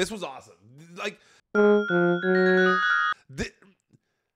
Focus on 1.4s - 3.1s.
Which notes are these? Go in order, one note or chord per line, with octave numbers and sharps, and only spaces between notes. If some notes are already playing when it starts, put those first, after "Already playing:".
G#3 F6
F3 F#6
F#3 G#6
A#6
G#6
F#6
D#6
F#6
F6